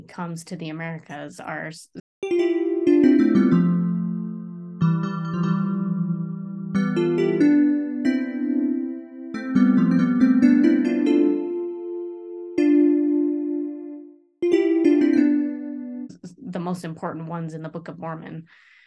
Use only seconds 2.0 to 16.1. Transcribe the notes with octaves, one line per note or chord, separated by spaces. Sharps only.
G4
F4
E4 G4
D4 F4
C4 E4
A3 C4
G3 B3
F3 A3
E3 G3
E3 G3
G3
F3
E3 G3
G3 B3
F4 A4
E4 G4
B3 D4
C4 E4
A3 C4
G3 B3
F3 A3
C4
G3 B3
A3 C4
B3 D4
C4 E4
D4 F4
F4 A4
D4 F4
F4
E4 G4
D4 F4
C4 E4
C4
B3 D4